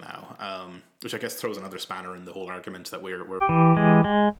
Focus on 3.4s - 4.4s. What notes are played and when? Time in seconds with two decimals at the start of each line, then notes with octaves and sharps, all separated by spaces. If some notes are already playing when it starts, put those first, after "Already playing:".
Already playing: G4
3.49 E3
3.77 G#3
4.04 G#3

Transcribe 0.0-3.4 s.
now, um, which I guess throws another spanner in the whole argument that we're we're